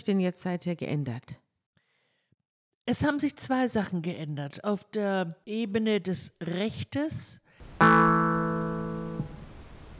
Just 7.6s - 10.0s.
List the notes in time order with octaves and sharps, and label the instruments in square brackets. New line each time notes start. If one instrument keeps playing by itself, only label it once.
[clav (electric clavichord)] E3 A3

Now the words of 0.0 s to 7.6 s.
denn jetzt seither geändert? Es haben sich zwei Sachen geändert. Auf der Ebene des Rechtes